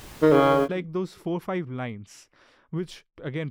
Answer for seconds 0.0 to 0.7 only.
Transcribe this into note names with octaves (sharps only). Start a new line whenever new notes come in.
D#3
C#3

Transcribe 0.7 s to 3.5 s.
like those four or five lines which again